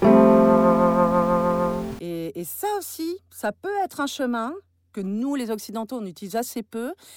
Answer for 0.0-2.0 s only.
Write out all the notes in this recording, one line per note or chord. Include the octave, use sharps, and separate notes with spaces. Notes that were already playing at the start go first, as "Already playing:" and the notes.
F3 G3 A3 C4